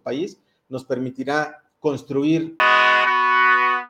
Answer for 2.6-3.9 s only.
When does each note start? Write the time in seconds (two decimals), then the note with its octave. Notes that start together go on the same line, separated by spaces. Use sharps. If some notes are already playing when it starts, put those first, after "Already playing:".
Already playing: G#3 B3 F#4
3.03 B3 F#4